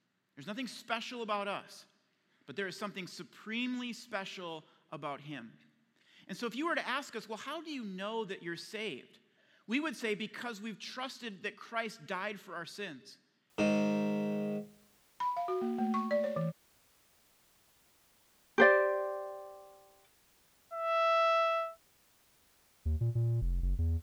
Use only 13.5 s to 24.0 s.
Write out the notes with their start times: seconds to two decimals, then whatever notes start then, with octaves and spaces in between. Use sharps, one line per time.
13.58 G#2 D#3
15.20 B5
15.37 F5
15.48 F#4
15.61 A#3
15.78 A3
15.94 C#6
16.11 D5
16.24 C#5
16.36 E3
18.58 G4 C5 D5
20.73 E5
22.85 D#2
23.01 A#2
23.15 A#2
23.41 F1
23.62 F#1
23.78 E2